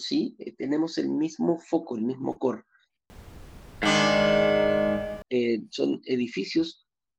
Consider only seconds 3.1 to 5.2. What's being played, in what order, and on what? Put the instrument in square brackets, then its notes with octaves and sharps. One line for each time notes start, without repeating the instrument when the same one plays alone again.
[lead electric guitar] G#2 G#3 [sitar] D#3 D4